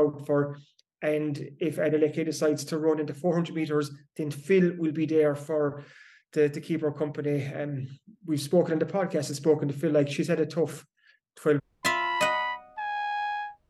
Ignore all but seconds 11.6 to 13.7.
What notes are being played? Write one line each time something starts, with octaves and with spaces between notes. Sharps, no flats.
F4 E5 B5
D#5 F#5
G#5